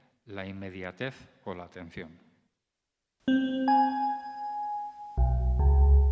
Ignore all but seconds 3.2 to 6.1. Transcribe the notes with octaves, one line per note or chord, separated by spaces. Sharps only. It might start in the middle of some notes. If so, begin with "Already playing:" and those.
C4
G#5
B1
C#2